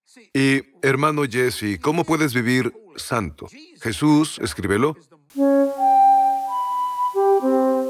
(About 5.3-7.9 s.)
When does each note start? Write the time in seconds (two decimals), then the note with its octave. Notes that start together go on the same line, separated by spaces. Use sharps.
5.36 C#4
5.78 G5
6.48 B5
7.14 G4
7.42 C4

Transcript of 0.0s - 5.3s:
Y, hermano Jesse, ¿cómo puedes vivir santo? Jesús, escríbelo,